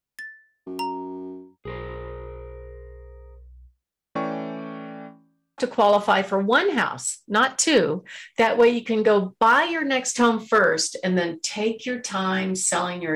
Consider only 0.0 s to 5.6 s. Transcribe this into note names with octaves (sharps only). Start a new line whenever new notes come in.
A6
F#2
A#5
B1 G#4 A#4 C5
E3 A3 C#4 D5 G5 C#6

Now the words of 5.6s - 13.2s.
to qualify for one house, not two. That way you can go buy your next home first and then take your time selling your